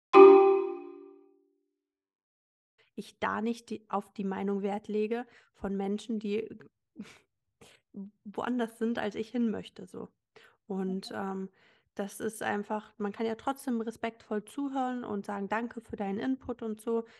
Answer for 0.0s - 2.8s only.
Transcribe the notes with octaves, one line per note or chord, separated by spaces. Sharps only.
D4 F4 G4 G5 C6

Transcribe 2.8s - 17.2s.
ich da nicht die, auf die Meinung Wert lege von Menschen, die woanders sind, als ich hin möchte. So. Und ähm, das ist einfach, man kann ja trotzdem respektvoll zuhören und sagen, danke für deinen Input und so.